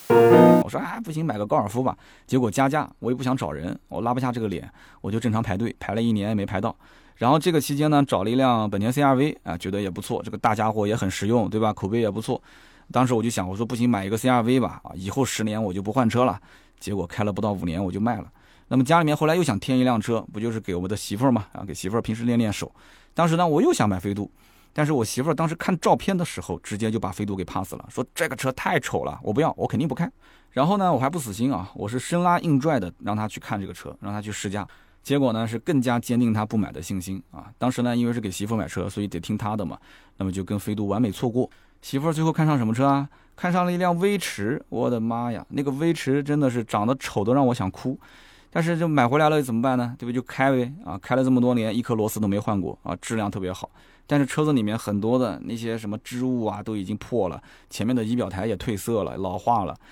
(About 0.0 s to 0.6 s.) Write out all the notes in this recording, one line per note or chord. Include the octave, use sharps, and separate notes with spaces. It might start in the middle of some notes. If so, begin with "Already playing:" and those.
A#2 A#4
F3 B3 D#4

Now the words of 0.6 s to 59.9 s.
我说啊，不行，买个高尔夫吧。结果加价，我又不想找人，我拉不下这个脸，我就正常排队，排了一年也没排到。然后这个期间呢，找了一辆本田 CRV 啊，觉得也不错，这个大家伙也很实用，对吧？口碑也不错。当时我就想，我说不行，买一个 CRV 吧，啊，以后十年我就不换车了。结果开了不到五年我就卖了。那么家里面后来又想添一辆车，不就是给我们的媳妇儿嘛？啊，给媳妇儿平时练练手。当时呢，我又想买飞度。但是我媳妇儿当时看照片的时候，直接就把飞度给 pass 了，说这个车太丑了，我不要，我肯定不开。然后呢，我还不死心啊，我是生拉硬拽的让他去看这个车，让他去试驾。结果呢，是更加坚定他不买的信心啊。当时呢，因为是给媳妇买车，所以得听他的嘛。那么就跟飞度完美错过。媳妇儿最后看上什么车啊？看上了一辆威驰。我的妈呀，那个威驰真的是长得丑的让我想哭。但是就买回来了怎么办呢？对不对？就开呗啊，开了这么多年，一颗螺丝都没换过啊，质量特别好。但是车子里面很多的那些什么织物啊，都已经破了，前面的仪表台也褪色了，老化了。